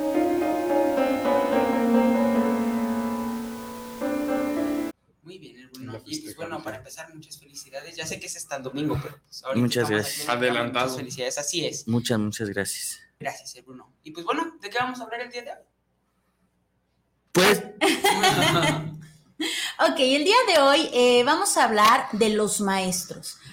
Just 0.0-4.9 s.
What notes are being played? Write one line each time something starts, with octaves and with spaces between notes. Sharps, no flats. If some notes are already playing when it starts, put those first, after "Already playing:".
Already playing: C#4 D#4
D#4 F4
D#4 F4
C#4 D#4
C4 D4
B3 C#4
A#3 C4
A#3 C4
A#3 C4
B3 C#4
A3 B3
C4 D4
C4 D4
D4 E4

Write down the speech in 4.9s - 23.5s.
Muy bien, el Bruno. Y pues bueno, para empezar, muchas felicidades. Ya sé que es hasta el domingo, pero pues ahorita Muchas gracias. aquí. Adelantado. Muchas felicidades, así es. Muchas, muchas gracias. Gracias, el Bruno. Y pues bueno, ¿de qué vamos a hablar el día de hoy? Pues Ok, el día de hoy eh, vamos a hablar de los maestros.